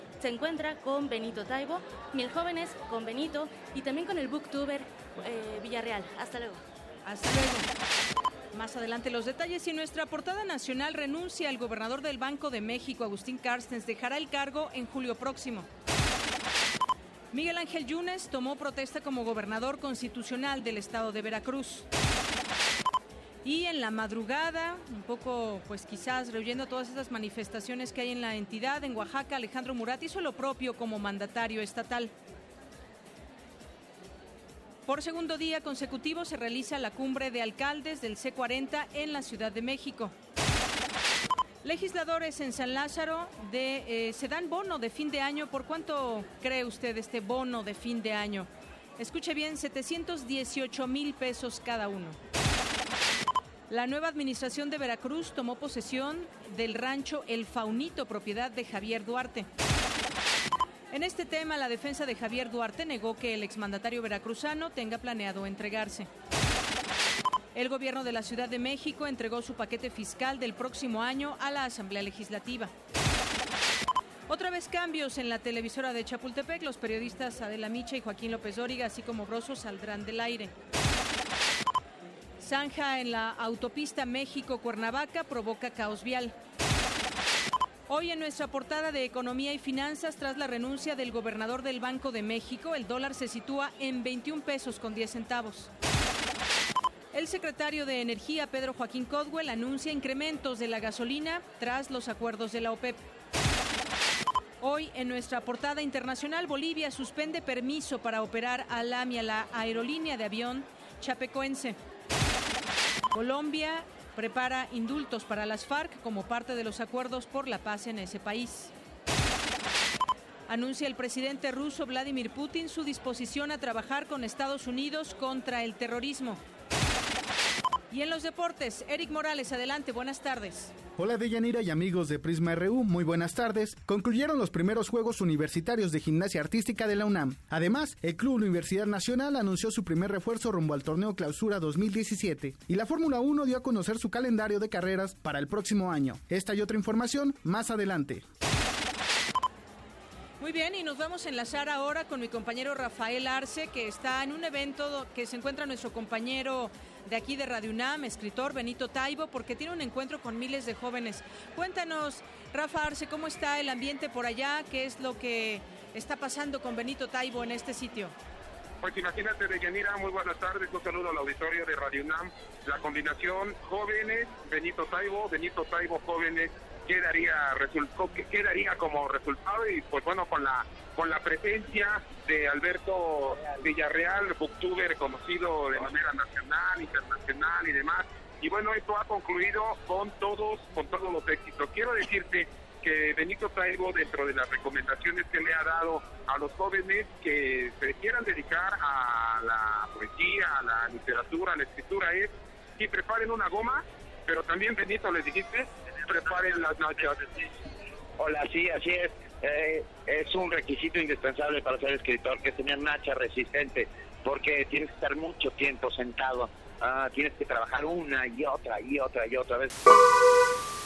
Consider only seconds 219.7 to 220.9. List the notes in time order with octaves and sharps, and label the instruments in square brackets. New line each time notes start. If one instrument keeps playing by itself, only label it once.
[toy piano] G#4 C6 [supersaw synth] B4 [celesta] D6